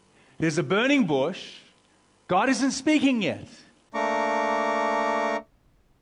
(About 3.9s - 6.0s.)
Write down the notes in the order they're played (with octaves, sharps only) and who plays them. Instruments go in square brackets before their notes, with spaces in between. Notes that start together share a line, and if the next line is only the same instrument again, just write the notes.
[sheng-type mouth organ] A3 A#3 D4 A#5 C#6 D6